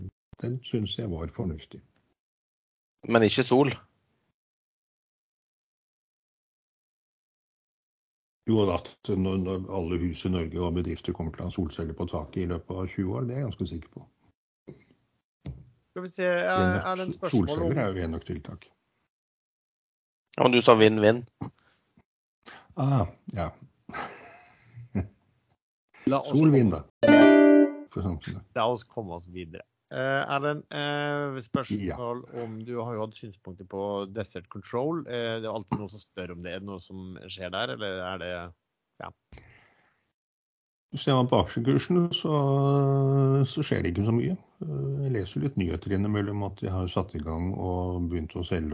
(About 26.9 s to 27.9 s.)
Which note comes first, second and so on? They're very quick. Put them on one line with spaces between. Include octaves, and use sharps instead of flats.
D5 D4 D#5 E4 G4